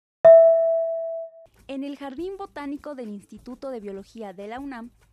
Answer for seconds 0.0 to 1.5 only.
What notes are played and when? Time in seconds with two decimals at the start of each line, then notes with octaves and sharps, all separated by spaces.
0.25 E5